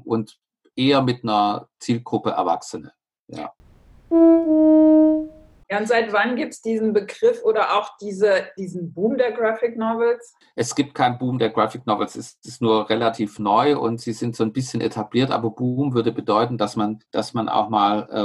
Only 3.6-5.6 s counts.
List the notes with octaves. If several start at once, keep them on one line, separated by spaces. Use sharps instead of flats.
E4
D#4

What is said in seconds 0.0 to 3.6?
Und eher mit einer Zielgruppe Erwachsene. Ja.